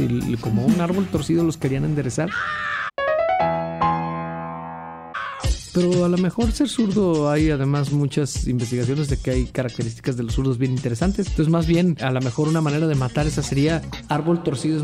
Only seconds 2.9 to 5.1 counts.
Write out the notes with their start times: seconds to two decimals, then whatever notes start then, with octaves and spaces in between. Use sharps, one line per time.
2.98 C#5
3.07 D#5
3.19 E5
3.29 F#5
3.39 E2 E5 G#5
3.81 E2 G#5 C6